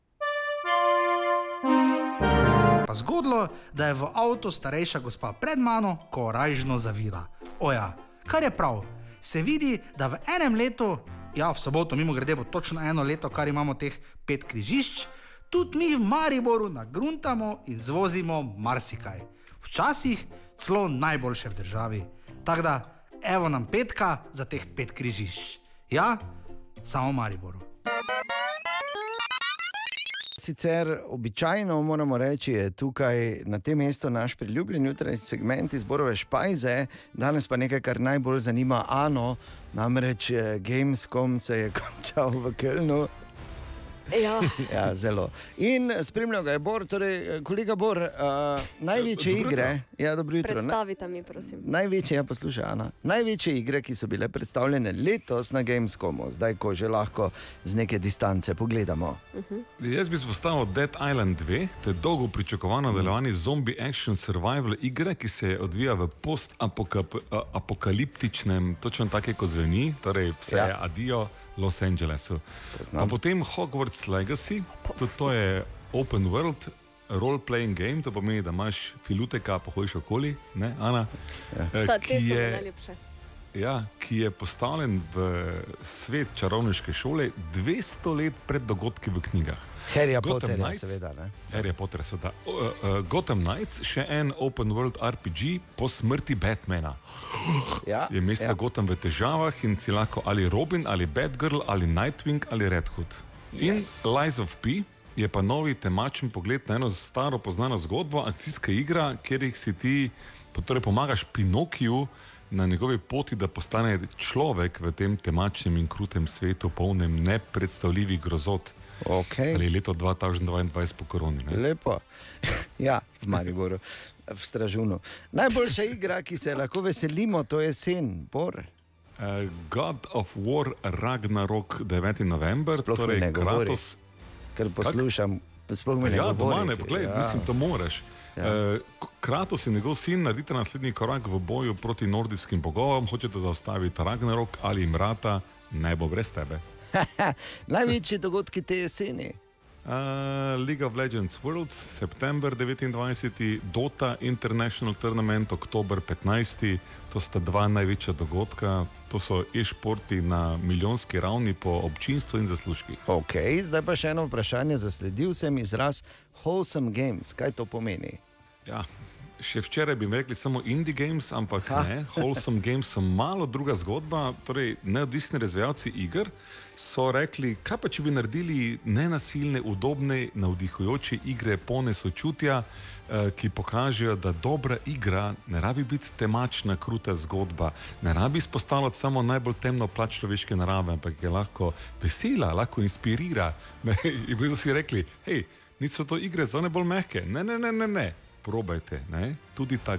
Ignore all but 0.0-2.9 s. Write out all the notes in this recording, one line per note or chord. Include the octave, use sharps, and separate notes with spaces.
D5
F4 D5 C6
C4 D#4
C#2 D3 G3 A#4 G6
A#2 D3 G#3 F4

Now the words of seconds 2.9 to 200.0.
pa zgodilo, da je v avtu starejša gospa pred mano korajžno zavila. Oja, kar je prav, se vidi, da v enem letu, ja, v soboto, mimo grede bo točno eno leto, kar imamo teh pet križišč, tudi mi v Mariboru nagruntamo in zvozimo marsikaj. Včasih celo najboljše v državi. Tako da, evo nam petka za teh pet križišč. Ja, samo v Mariboru. Sicer običajno moramo reči, je tukaj na tem mestu naš priljubljen jutranji segment izborove špajze, danes pa nekaj, kar najbolj zanima Ano, namreč eh, Gamescom se je končal v Kölnu. Ja. ja, zelo. In spremljal ga je Bor, torej eh, kolega Bor, uh, največje Dobro jutro. igre. Ja, dobro jutro. Predstavite mi, prosim. največje, ja, poslušaj, Ana. Največje igre, ki so bile predstavljene letos na Gamescomu, zdaj ko že lahko z neke distance pogledamo. Jaz bi spostavil Dead Island 2, to je dolgo pričakovano nadaljevanje zombie action survival igre, ki se odvija v post-apokaliptičnem, točno tako kot zveni, torej vse Ja. je adijo Los Angelesu. Pa potem Hogwarts Legacy, tudi to je open world. Role-playing game, to pomeni, da imaš filuteka, pohodiš okoli, ne, Ana, eh, Ta, te ki je, ja, ki je postavljen v svet čarovniške šole 200 let pred dogodki v knjigah. Harryja Gotham Potterja, Knights- seveda. Ne? Harry Potter, seveda. Uh, uh, Gotham Knights, še en open world RPG po smrti Batmana. Ja, Je mesto ja. Gotham v težavah in si lahko ali Robin, ali Batgirl, ali Nightwing, ali Red Hood. In Yes. Lies of P, je pa novi temačen pogled na eno staro poznano zgodbo, akcijska igra, kjer jih si ti torej pomagaš Pinokiju na njegovi poti, da postane človek v tem temačnem in krutem svetu, polnem nepredstavljivih grozot. Okay. Ali leto 2022 po koroni. Ne? Lepo. Ja, v Mariboru, v Stražunu. Najboljša igra, ki se lahko veselimo, to je sen, bor. Uh, God of War Ragnarok 9. november, Sploh torej ne govori. Kratos. Ker poslušam, sploh mi ne Ja, govori, doma ne, poglej, ja. ja. mislim, to moraš. Ja. Ja. Kratos in njegov sin naredite naslednji korak v boju proti nordijskim bogovom, hočete zaustaviti Ragnarok ali mrata, ne bo brez tebe. Največji dogodki te jeseni. Uh, League of Legends Worlds, september 29, Dota International Tournament, oktober 15, to sta dva največja dogodka, to so e-športi na milijonski ravni po občinstvu in zaslužkih. Ok, zdaj pa še eno vprašanje. Zasledil sem izraz Wholesome Games. Kaj to pomeni? Ja, še včeraj bi rekli samo indie games, ampak Ha. ne, wholesome games so malo druga zgodba. Torej, neodvisni razvijalci iger so rekli, kaj pa če bi naredili nenasilne, udobne, navdihujoče igre, polne sočutja, eh, ki pokažejo, da dobra igra ne rabi biti temačna, kruta zgodba, ne rabi izpostavljati samo najbolj temno plat človeške narave, ampak je lahko vesela, lahko inspirira. In bodo si rekli, hej, niso to igre za one bolj mehke. Ne, ne, ne, ne. ne. Probajte, ne? tudi ta